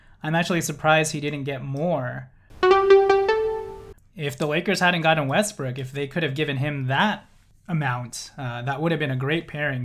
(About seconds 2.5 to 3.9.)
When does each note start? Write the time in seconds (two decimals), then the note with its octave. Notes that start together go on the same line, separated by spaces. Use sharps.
2.63 F#4
2.71 G4
2.90 G4
3.10 G4
3.28 A4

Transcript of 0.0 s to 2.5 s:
I'm actually surprised he didn't get more.